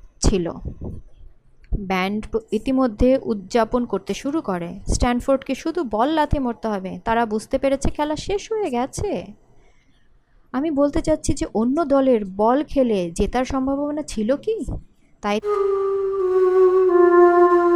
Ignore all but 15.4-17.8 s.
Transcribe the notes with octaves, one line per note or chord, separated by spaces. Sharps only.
G#4
G4
F#4
F#4
F4
F4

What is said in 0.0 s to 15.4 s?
ছিল। ব্যান্ড ইতিমধ্যে উদযাপন করতে শুরু করে। স্ট্যানফোর্ডকে শুধু বল লাথি মরতে হবে। তারা বুঝতে পেরেছে খেলা শেষ হয়ে গেছে। আমি বলতে চাচ্ছি যে, অন্য দলের বল খেলে জেতার সম্ভাবনা ছিল কি? তাই